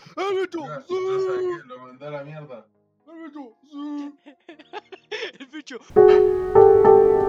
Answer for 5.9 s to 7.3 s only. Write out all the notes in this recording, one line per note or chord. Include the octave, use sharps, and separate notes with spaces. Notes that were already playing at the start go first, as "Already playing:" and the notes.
F#4 G#4
G4 A4
G4 A4